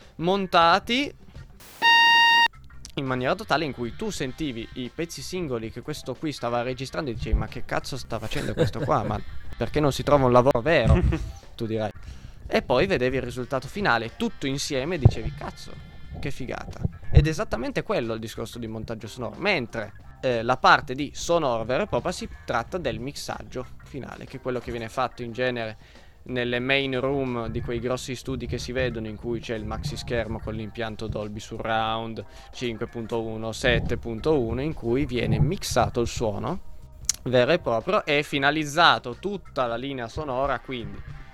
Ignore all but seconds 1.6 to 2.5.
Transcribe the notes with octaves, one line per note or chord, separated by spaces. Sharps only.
A#5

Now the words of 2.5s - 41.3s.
in maniera totale in cui tu sentivi i pezzi singoli che questo qui stava registrando e dicevi ma che cazzo sta facendo questo qua, ma perché non si trova un lavoro vero, tu dirai. E poi vedevi il risultato finale tutto insieme e dicevi cazzo, che figata. Ed è esattamente quello il discorso di montaggio sonoro, mentre eh, la parte di sonoro vero e proprio si tratta del mixaggio finale, che è quello che viene fatto in genere nelle main room di quei grossi studi che si vedono in cui c'è il maxi schermo con l'impianto Dolby Surround 5.1, 7.1 in cui viene mixato il suono vero e proprio e finalizzato tutta la linea sonora quindi